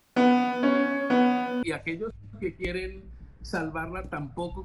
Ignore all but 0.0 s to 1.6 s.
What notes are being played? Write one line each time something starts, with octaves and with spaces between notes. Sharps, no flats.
B3
C#4
B3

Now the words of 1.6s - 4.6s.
y aquellos que quieren salvarla tampoco